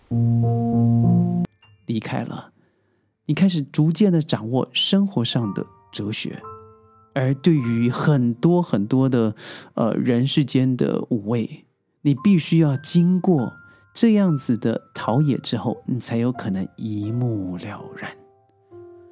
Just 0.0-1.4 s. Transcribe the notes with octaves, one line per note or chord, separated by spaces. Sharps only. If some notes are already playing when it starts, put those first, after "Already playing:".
A#2
A#3
A#2
F3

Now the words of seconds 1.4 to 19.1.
离开了，你开始逐渐的掌握生活上的哲学，而对于很多很多的呃人世间的五味，你必须要经过这样子的陶冶之后，你才有可能一目了然。